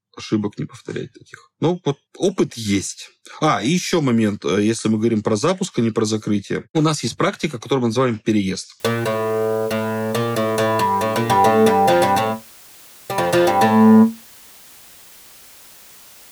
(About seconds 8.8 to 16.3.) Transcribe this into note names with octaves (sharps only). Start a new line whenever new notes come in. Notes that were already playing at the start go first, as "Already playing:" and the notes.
A#2
A2
A2
A#2
A2
A2
G2
A2
A#2
G2 G3
A2 A3
G2 G3
F2 F3
G2 G3
A2 A3
G3
F2 F3
F2 F3
G2 G3
A2 A3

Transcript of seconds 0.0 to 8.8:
ошибок не повторять таких. Ну, вот опыт есть. А, и еще момент, э, если мы говорим про запуск, а не про закрытие. У нас есть практика, которую мы называем переезд.